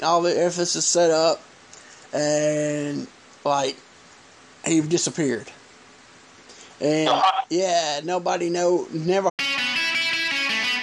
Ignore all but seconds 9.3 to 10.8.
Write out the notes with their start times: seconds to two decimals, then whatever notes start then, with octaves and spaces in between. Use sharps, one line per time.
9.40 C#4
9.58 B3
9.76 E4
9.95 E4
10.14 E4
10.32 C#4
10.50 A3
10.62 B3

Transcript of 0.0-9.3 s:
and all the everything is set up, and like he disappeared. And yeah, nobody know, never